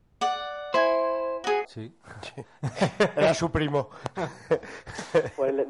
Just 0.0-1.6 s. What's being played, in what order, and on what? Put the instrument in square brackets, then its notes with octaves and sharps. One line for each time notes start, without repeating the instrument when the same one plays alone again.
[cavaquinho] D5 F#5
[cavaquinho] E4 G#5 [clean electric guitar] C5
[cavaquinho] F#4 G#4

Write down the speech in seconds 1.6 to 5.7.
Sí. Era su primo. Pues